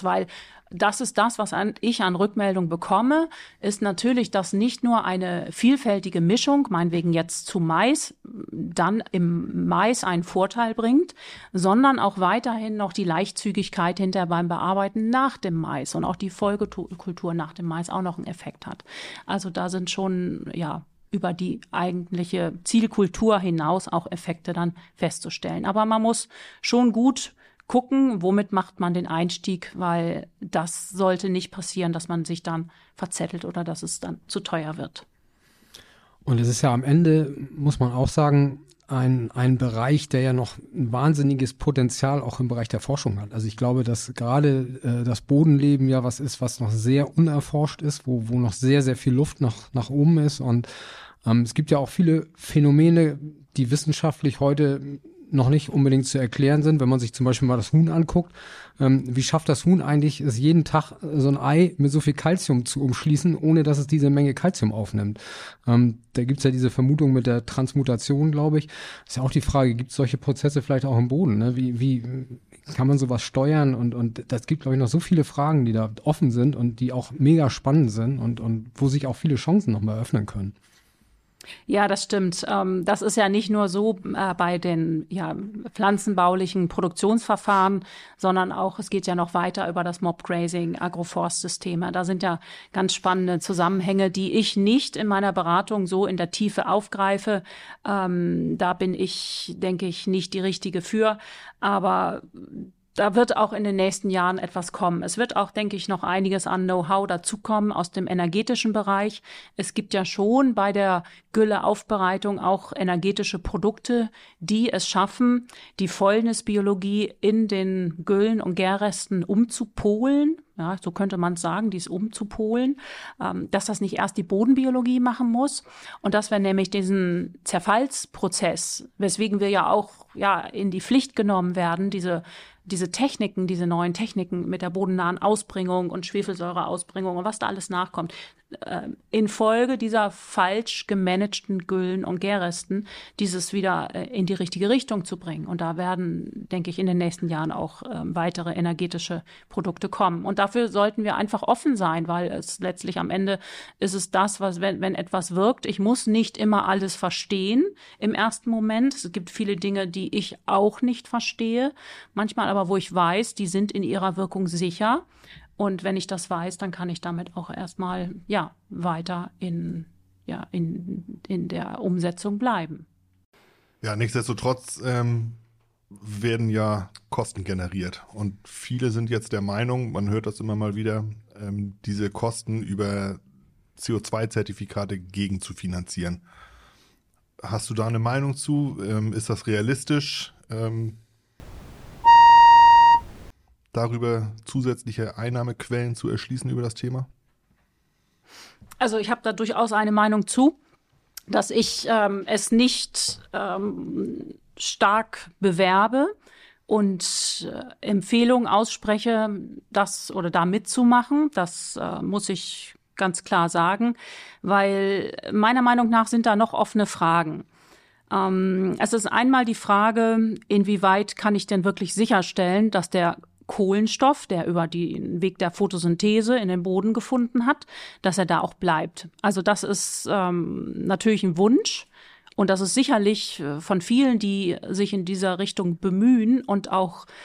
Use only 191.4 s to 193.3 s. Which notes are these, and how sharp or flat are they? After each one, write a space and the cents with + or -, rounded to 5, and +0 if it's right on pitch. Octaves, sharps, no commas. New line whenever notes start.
A#5 +10